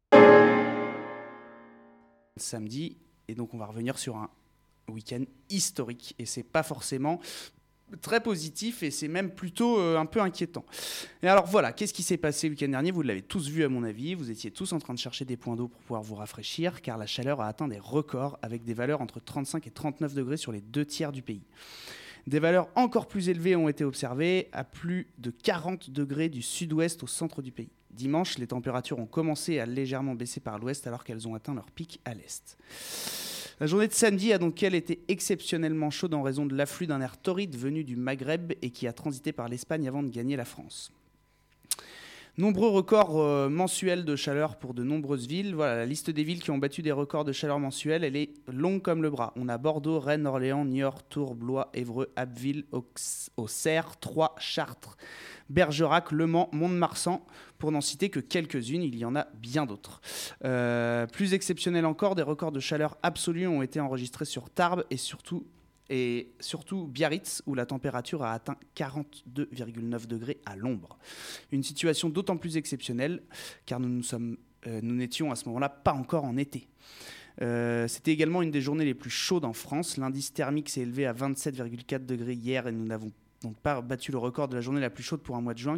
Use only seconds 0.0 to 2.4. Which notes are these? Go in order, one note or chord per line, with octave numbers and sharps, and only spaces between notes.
A#2 D#3 G#3 C4 D4 G#4